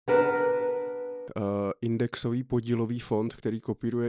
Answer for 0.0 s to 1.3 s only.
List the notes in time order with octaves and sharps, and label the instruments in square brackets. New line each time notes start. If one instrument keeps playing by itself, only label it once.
[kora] B3 D4 A#4 B4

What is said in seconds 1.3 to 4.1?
uh, indexový podílový fond, který kopíruje